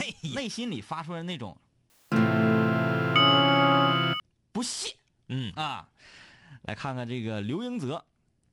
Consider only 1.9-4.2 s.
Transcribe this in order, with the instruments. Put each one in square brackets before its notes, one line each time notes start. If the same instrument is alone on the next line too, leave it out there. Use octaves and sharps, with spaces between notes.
[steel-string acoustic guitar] A2 A3 [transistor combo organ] C3 E3 F4
[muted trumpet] C#4 [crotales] D#6 C#7 F#7